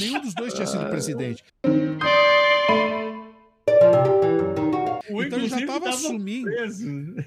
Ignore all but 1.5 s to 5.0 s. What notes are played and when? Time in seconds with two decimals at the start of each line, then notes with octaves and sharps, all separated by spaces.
1.64 D#3 C4
2.01 D5 C6 D#6 G6
2.68 A3 B5 D#7
3.68 D5
3.81 F3
3.93 C3
4.05 G4
4.22 E3
4.39 F#2
4.56 D#3
4.73 F#4
4.86 F5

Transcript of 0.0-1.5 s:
Nenhum dos dois tinha sido presidente.